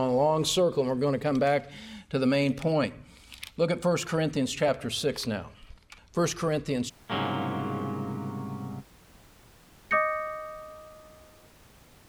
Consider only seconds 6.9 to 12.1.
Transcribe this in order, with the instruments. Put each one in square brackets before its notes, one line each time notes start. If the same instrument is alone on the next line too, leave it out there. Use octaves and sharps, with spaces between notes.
[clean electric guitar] C2 G#2 C#3 F#3 G#3 A#3
[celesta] D#5 D6 D#6 G6 A#6 C#7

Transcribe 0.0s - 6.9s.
on a long circle and we're going to come back to the main point. Look at 1 Corinthians chapter 6 now. 1 Corinthians